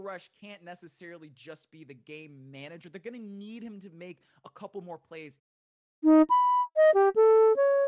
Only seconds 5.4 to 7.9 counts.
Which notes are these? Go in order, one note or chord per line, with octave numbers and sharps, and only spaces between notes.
D#4
B5
D#5
G4
A4
C#5